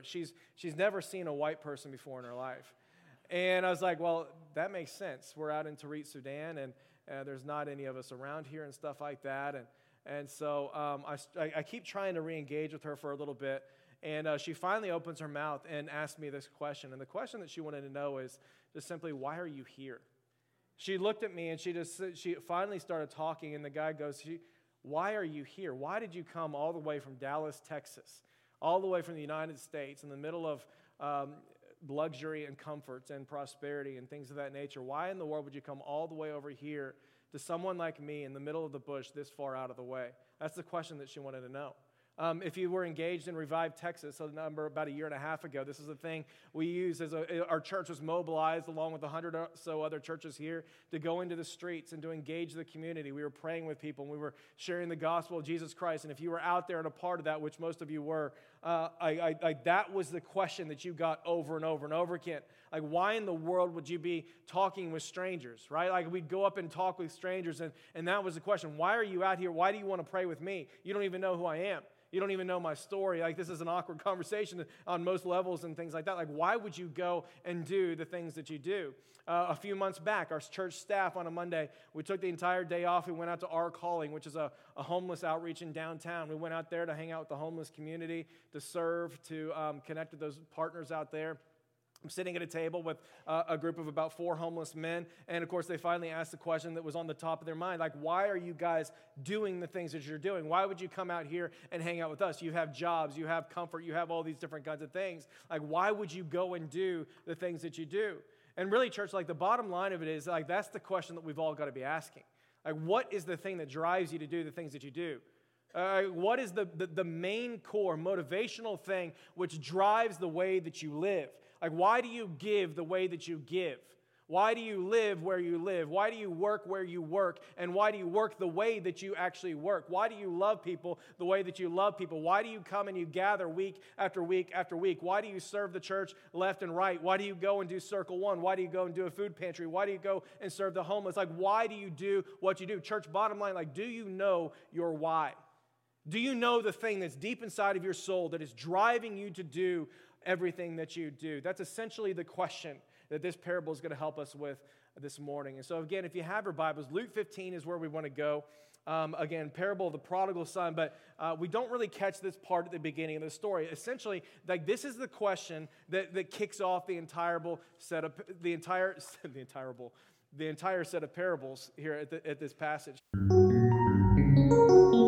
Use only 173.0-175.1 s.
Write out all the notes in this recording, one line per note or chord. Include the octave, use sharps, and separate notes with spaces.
G2
F#4
A#2
A#5
G2
A1
C#3
C#4
A#4
F#4
A#3